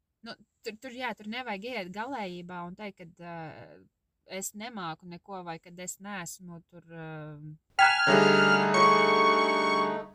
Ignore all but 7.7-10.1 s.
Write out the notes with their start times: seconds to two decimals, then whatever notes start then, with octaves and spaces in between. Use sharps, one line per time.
7.79 G5 G#5 A#5 F6 F#6 G#6 B6
8.07 D3 G3 A3 D#4 G#4 C#5 E5
8.27 D#5
8.74 F4 C#5 C#6